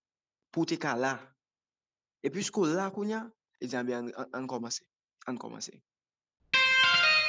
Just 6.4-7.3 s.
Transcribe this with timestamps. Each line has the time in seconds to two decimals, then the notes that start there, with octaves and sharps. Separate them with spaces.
6.54 C5
6.83 F5
6.94 F5
7.03 D#5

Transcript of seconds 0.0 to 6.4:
pou te ka la. E pwis ko la konya, e diyan be an, an, an komanse. An komanse.